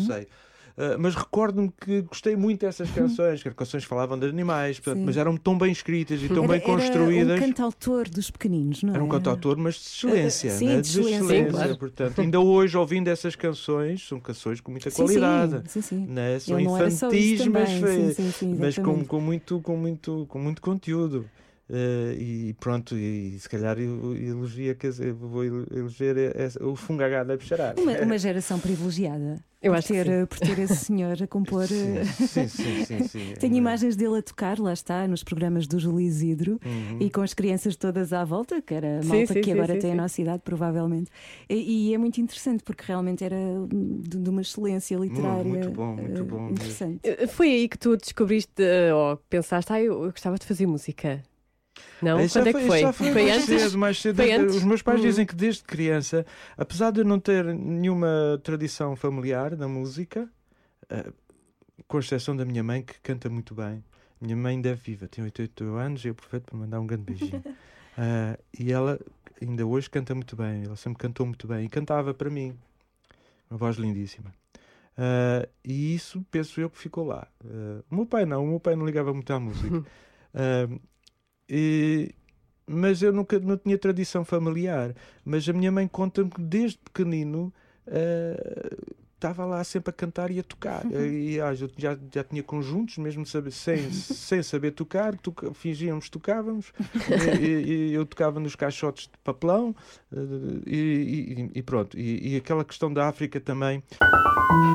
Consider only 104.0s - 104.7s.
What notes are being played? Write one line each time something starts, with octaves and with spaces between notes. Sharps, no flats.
F#6
E6
D6
C6
E3 B5